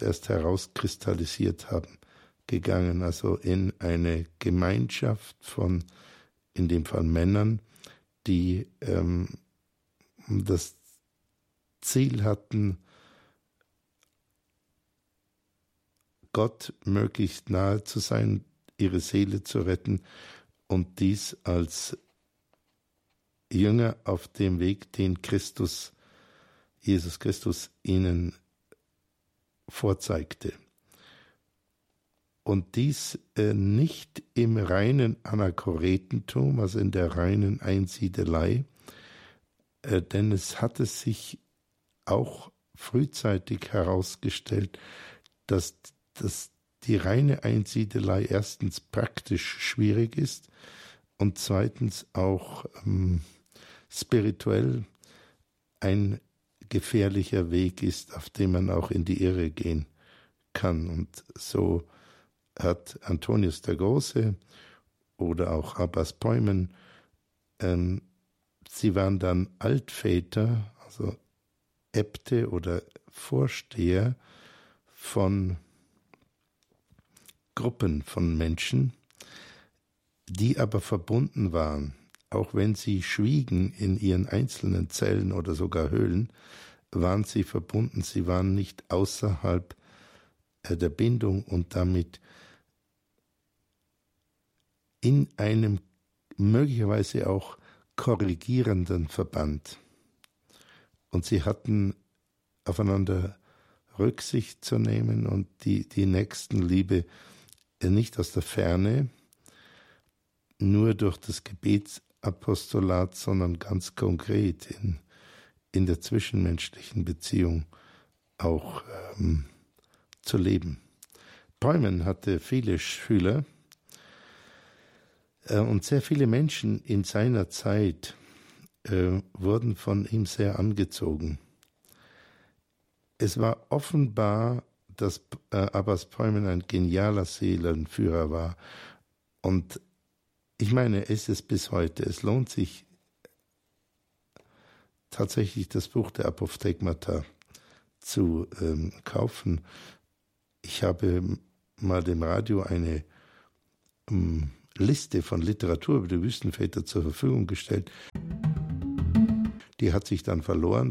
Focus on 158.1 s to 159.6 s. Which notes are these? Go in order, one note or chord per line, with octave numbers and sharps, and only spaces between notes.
E3
A3
D#3
D#3
F2
C#4
E1
A3
A3
F4